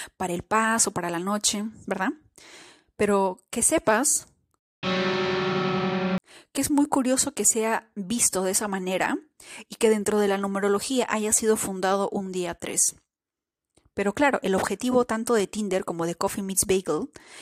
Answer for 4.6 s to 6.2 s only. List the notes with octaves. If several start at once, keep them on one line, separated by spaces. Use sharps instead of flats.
F#3 G3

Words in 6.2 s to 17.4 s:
que es muy curioso que sea visto de esa manera y que dentro de la numerología haya sido fundado un día 3. Pero claro, el objetivo tanto de Tinder como de Coffee Meets Bagel